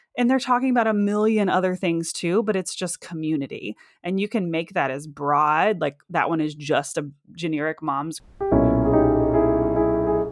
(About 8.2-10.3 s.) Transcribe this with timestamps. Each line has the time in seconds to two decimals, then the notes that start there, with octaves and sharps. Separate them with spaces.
8.41 G4
8.51 B1 A#2 C#4 E4
8.85 G#4
8.93 D#4 G4
9.34 E4 G#4
9.76 E4 G#4
10.07 G#4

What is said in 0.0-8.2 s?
And they're talking about a million other things too, but it's just community. And you can make that as broad, like that one is just a generic moms